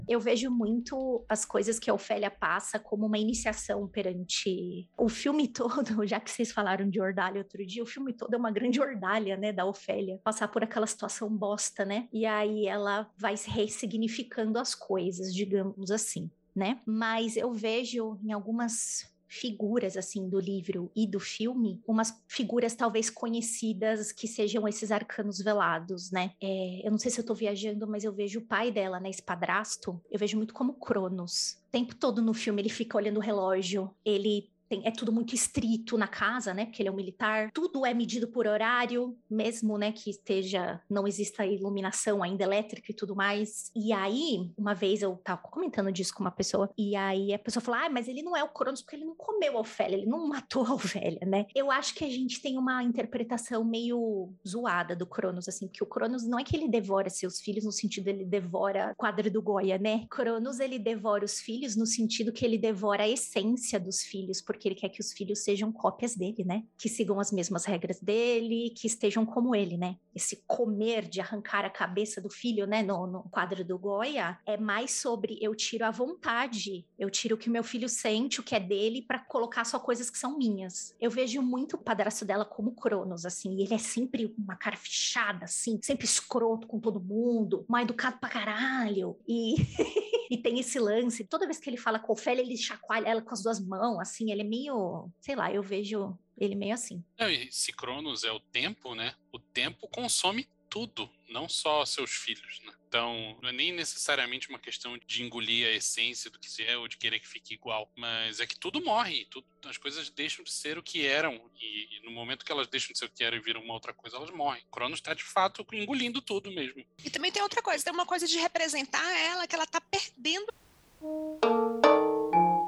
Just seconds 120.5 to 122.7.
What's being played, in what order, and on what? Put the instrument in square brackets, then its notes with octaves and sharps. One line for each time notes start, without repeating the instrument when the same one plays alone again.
[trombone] D#4
[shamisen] A#3 [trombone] A4
[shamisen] D#3 D5 [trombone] A4
[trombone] F3 [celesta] G#5